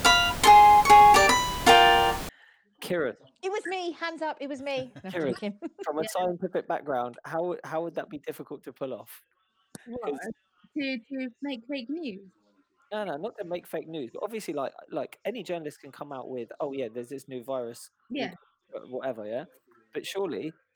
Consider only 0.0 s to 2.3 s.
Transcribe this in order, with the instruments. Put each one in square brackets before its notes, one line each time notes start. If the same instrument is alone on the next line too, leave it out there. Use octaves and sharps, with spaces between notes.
[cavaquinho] F5 B5
G#4 A4 C6
G#4 C#6
G4 A#4 D5
B5
F4 A#4 D5 G5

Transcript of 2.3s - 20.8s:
Kieran, It was me. Hands up. It was me. No, Kieran. from a Yeah. scientific background, how would- how would that be difficult to pull off? What? To to make fake news. No, no, not to make fake news, but obviously, like like any journalist can come out with, oh yeah, there's this new virus, Yeah. whatever, yeah. But surely,